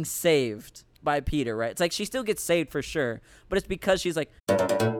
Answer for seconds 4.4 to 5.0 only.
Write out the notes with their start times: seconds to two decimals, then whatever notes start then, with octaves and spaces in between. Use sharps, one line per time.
4.49 G2
4.59 F#2
4.69 G2
4.80 A2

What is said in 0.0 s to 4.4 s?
saved by Peter, right? It's like she still gets saved for sure, but it's because she's like,